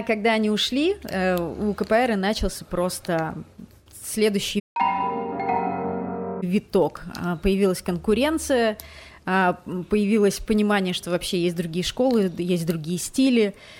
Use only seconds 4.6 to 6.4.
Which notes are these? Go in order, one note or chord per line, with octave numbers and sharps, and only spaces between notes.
A#5
F#2 G5 B5
C#3 G3 A#3
F#2
C#3 G3 A#3
G5
F#2 F#5 A#5
C#3 G3 A#3
F#2
C#3 G3 A#3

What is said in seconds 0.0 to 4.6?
когда они ушли, э, у КПР начался просто следующий